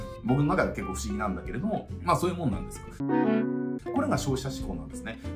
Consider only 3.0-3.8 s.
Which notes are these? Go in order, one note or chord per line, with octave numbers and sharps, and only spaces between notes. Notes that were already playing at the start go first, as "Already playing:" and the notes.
Already playing: C#3
B3 D#4 F#4
A3 B3 C#4